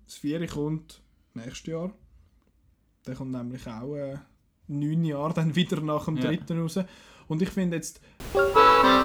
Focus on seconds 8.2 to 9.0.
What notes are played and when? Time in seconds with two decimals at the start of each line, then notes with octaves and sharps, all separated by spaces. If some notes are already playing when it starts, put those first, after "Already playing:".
8.35 G4 C#5 F6
8.56 C#4 A4 B4 E6
8.83 G3 C4 C5 D5